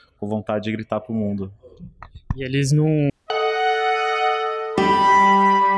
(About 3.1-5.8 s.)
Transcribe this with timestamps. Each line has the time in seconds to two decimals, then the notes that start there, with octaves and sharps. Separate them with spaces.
3.30 A4 D#5 F#5
4.78 G3 G4 B5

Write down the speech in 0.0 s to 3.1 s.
com vontade de gritar pro mundo. E eles não,